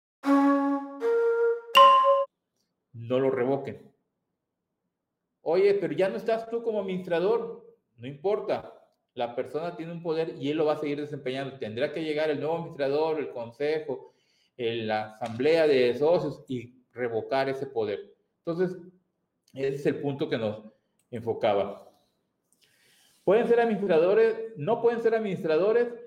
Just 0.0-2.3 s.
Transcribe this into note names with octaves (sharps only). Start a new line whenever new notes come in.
C#4
A#4
C#5 C6 F7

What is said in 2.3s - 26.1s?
no lo revoquen. Oye, pero ya no estás tú como administrador, no importa. La persona tiene un poder y él lo va a seguir desempeñando. Tendrá que llegar el nuevo administrador, el consejo, la asamblea de socios y revocar ese poder. Entonces, ese es el punto que nos enfocaba. Pueden ser administradores, no pueden ser administradores